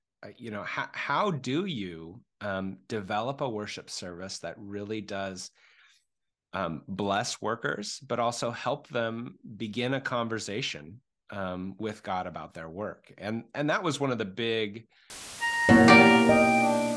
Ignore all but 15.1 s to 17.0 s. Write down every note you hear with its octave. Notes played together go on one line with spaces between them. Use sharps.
A#5
B2 A#3 E4 C#5
G4 A#4 D5
D#5 G5
D4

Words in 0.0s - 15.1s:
uh, you know, how, how do you um, develop a worship service that really does um, bless workers, but also help them begin a conversation um, with God about their work. And and that was one of the big